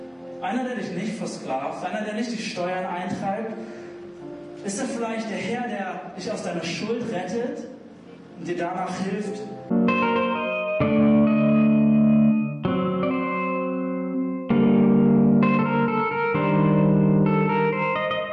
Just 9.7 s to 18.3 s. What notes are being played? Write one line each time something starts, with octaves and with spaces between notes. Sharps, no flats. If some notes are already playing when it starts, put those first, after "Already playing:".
Already playing: F#3 A#3 D4
C5
A#4
C5
D#5
D3 A3 D4 D5
D#5
F#3 C4
D5
C5
D3 G3 A#3
C5
A4
A#4
A4
A#4
D#3 G3 D4 C5
A4
A#4
C5
D#5
D#5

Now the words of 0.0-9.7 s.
Einer, der dich nicht versklavt, einer, der nicht die Steuern eintreibt? Ist er vielleicht der Herr, der dich aus deiner Schuld rettet und dir danach hilft,